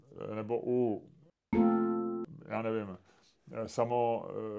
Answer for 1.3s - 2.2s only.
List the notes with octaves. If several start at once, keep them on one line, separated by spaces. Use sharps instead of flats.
A3 A#3 C4 F4 A4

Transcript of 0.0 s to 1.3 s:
eh, nebo u,